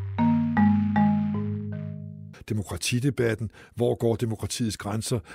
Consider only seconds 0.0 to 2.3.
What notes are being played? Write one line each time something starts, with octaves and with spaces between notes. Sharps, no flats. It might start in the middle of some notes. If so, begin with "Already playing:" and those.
Already playing: G2
D#3 A#3
G2 G#3
D#3 G#3
G#2
D#3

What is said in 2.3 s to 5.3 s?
demokratidebatten. Hvor går demokratiets grænser?